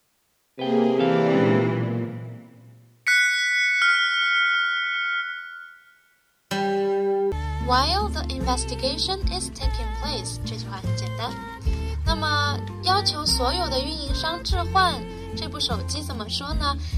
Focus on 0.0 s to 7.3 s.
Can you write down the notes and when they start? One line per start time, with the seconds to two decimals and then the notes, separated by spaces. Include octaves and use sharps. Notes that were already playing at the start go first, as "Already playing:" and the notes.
0.59 C3 A#3 G#4 B4 G5
0.98 E3 C4 A4 D5 F5
1.34 A#2 G#3 C#4 D4
1.69 B1
3.07 F#6 B6 C#7
3.82 F6
6.51 G3